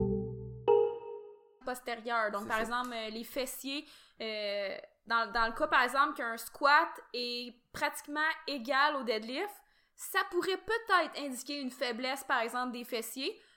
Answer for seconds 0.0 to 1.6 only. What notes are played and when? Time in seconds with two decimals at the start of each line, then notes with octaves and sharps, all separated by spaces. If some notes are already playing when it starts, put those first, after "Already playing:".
Already playing: C2 B2 G3 G4 A4
0.68 G#4 A#4